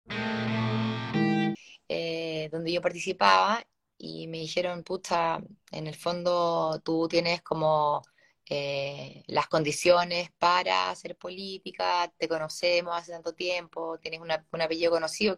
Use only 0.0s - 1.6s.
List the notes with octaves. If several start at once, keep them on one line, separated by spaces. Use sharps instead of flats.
A#2 G#3 A3 C4
C3 F3
D#3 G#3 E4 G4